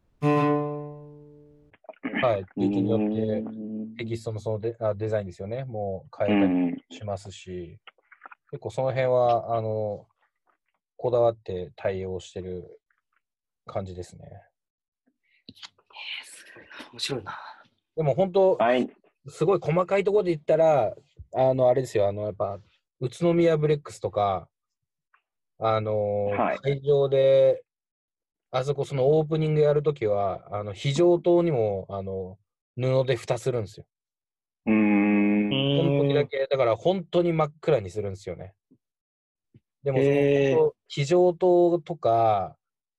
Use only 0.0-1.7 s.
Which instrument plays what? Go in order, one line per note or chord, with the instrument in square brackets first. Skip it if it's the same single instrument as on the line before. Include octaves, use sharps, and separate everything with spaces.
[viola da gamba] D3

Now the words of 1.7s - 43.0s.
地域はい、地域によってうんテキストのそのデあデザインですよね、もうう変えたりん。しますし、結構その辺は、あの、こだわって対応してる感じですね。面白いな。でも本当、はい。すごい細かいところで言ったら、あの、あれですよ、あの、やっぱ、宇都宮ブレックスとか、あのーはい会場で、あそこそのオープニングやるときは、あの、非常灯にも、あの、布で蓋するんですよ。うーん。うその時んだけ、だから本当に真っ暗にするんですよね。でも、その、非常灯とか、